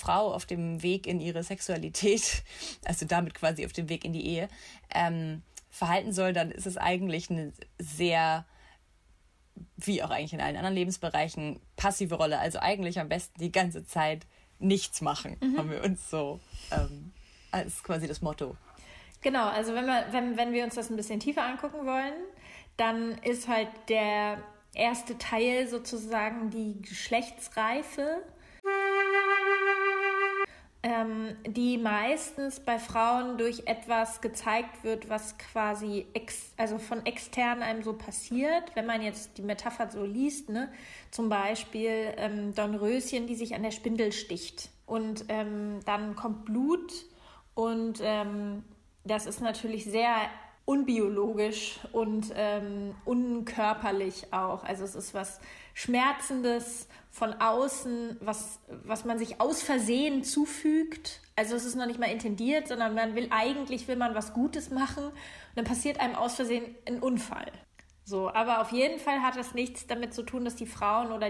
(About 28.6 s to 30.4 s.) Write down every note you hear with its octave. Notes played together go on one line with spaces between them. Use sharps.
G4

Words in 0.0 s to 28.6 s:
Frau auf dem Weg in ihre Sexualität, also damit quasi auf dem Weg in die Ehe, ähm, verhalten soll, dann ist es eigentlich eine sehr wie auch eigentlich in allen anderen Lebensbereichen, passive Rolle. Also eigentlich am besten die ganze Zeit nichts machen, mhm. haben wir uns so ähm, als quasi das Motto. Genau, also wenn wir, wenn, wenn wir uns das ein bisschen tiefer angucken wollen, dann ist halt der erste Teil sozusagen die Geschlechtsreife